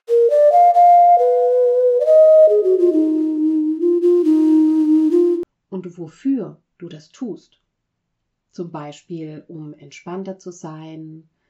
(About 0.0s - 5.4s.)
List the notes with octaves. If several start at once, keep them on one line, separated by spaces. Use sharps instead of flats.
A#4
D5
F5
F5
B4
D5
D#5
G#4
F#4
F4
D#4
F4
F4
D#4
F4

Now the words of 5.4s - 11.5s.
und wofür du das tust. Zum Beispiel, um entspannter zu sein,